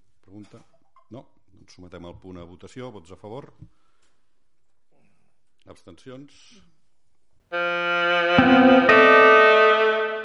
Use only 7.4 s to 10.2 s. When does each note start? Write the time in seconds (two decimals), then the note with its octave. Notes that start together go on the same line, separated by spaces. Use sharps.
7.53 F3
8.38 B3 C4
8.89 A3 D5 D#5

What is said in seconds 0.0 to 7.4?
pregunta? No? Doncs sometem el punt a votació. Vots a favor? Abstencions?